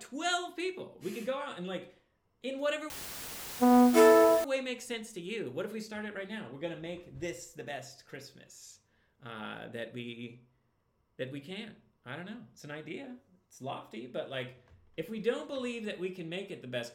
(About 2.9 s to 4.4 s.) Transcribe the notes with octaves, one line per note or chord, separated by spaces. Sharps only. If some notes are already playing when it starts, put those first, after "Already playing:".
B3
E4 A4